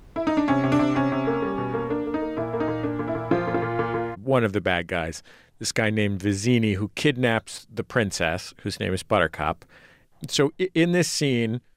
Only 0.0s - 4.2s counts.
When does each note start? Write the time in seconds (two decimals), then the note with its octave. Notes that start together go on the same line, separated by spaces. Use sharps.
0.16 E4
0.27 D#4
0.37 D4
0.48 C3 C#4
0.64 C3
0.72 D4
0.79 C3
0.95 C3 C#4
1.12 C3
1.27 A#3
1.42 G3
1.58 B2
1.74 A#3
1.90 A#3 D4
2.06 A#3
2.14 D#4
2.22 A#3
2.37 A#2 E4
2.53 A#3
2.60 D#4
2.68 A#2
2.83 A#3 D4
2.99 A#2
3.08 E4
3.15 A#2
3.31 F3 F4
3.47 A#2
3.54 F4
3.62 A#2
3.79 A#2
3.94 A#2